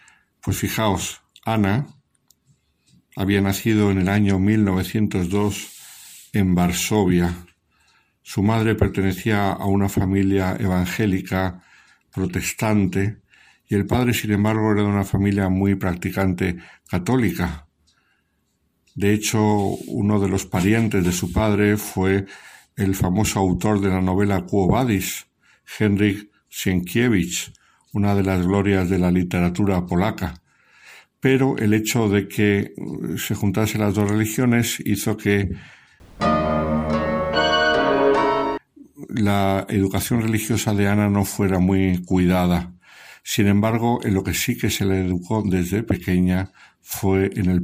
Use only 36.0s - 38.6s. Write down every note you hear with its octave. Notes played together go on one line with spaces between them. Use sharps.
D#2 F3 D4 D#5
F#3 A4
A#3 D#4 C#6 F#6 G6
C#3 G3
A3 E4 A#5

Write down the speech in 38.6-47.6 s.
la educación religiosa de Ana no fuera muy cuidada. Sin embargo, en lo que sí que se le educó desde pequeña fue en el